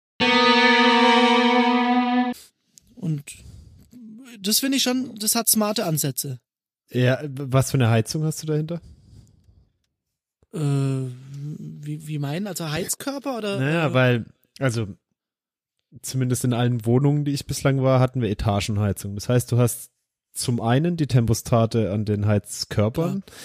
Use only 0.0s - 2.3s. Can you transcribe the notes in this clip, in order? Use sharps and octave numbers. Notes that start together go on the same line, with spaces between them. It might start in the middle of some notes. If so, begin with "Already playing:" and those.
A#3 B3